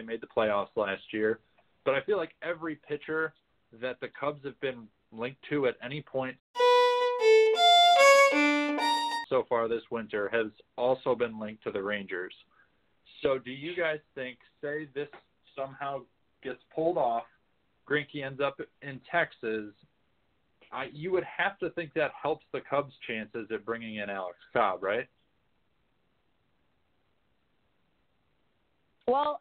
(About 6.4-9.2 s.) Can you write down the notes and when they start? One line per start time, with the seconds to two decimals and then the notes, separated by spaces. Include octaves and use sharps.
6.56 B4
7.20 A4
7.55 F5
7.98 C#5
8.33 D4
8.80 A#5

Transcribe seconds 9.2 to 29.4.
so far this winter has also been linked to the Rangers. So do you guys think, say this somehow gets pulled off, Greinke ends up in Texas, I, you would have to think that helps the Cubs' chances at bringing in Alex Cobb, right? Well,